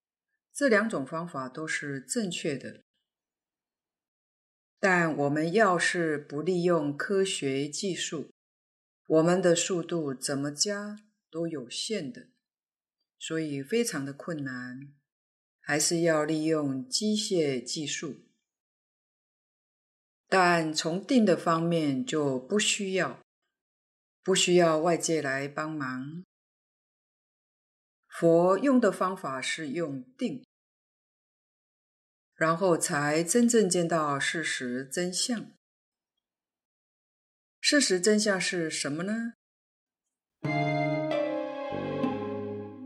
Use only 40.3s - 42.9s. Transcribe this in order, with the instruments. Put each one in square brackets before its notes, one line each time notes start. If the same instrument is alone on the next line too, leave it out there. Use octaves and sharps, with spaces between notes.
[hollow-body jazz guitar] D3 [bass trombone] D#4 [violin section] G#4 F5 C7
[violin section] C#4 C5 G#5 [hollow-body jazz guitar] D5 E5
[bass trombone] G1
[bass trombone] G#2 [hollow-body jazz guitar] C4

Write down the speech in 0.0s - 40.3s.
这两种方法都是正确的，但我们要是不利用科学技术，我们的速度怎么加都有限的，所以非常的困难，还是要利用机械技术。但从定的方面就不需要，不需要外界来帮忙，佛用的方法是用定，然后才真正见到事实真相。事实真相是什么呢？